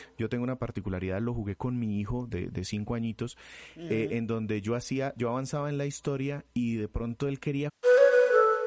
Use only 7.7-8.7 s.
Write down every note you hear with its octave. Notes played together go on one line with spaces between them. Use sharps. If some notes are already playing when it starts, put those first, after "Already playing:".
B4
C#5
B4
A4